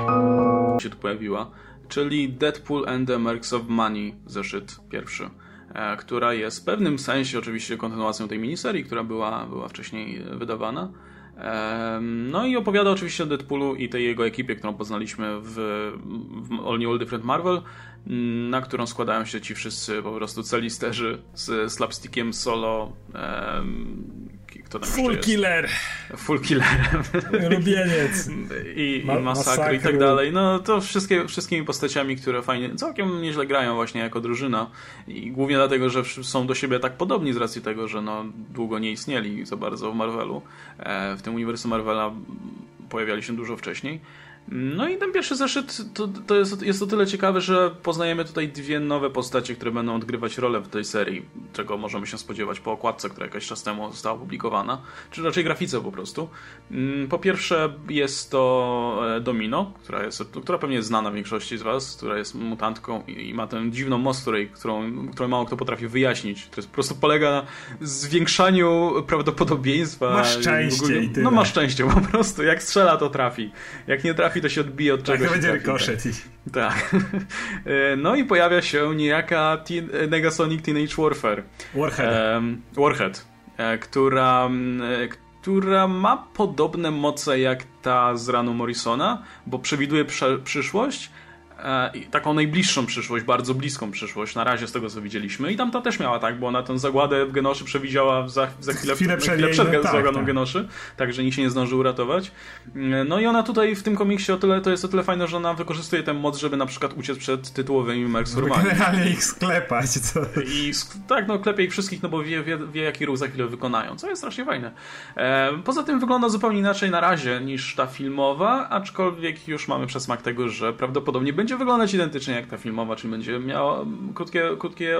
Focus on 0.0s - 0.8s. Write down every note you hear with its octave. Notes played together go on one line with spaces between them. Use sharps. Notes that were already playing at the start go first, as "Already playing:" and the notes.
Already playing: A#2 C#6
B3 D#6
A#2 C#6